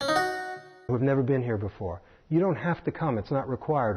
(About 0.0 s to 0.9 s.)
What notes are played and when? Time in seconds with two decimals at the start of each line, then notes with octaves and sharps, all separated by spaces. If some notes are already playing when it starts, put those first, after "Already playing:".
0.01 C#4
0.08 D#4
0.16 F#4